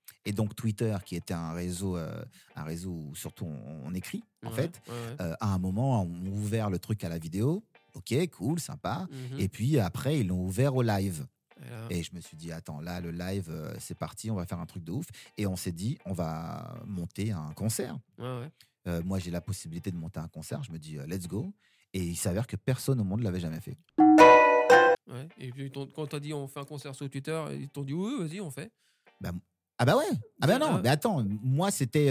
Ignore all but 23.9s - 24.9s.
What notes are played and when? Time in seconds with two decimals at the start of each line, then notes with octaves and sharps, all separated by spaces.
23.98 D#4 F#5
24.18 D4 F#4 B4 D#5 D#7
24.70 F4 F#4 B4 C5 G5 G6